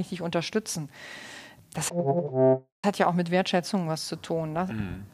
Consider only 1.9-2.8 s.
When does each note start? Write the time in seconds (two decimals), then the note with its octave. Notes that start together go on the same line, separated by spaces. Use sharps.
1.92 F3
2.01 C#3
2.10 F3
2.20 D3
2.29 C3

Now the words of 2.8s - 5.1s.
hat ja auch mit Wertschätzung was zu tun. Ne? Mhm.